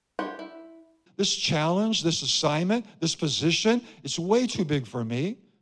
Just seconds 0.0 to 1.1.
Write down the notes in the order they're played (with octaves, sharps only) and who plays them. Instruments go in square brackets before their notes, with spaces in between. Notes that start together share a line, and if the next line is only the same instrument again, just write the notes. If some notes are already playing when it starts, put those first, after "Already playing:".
[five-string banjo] F#4 G4 C5 C#5 F#5
E4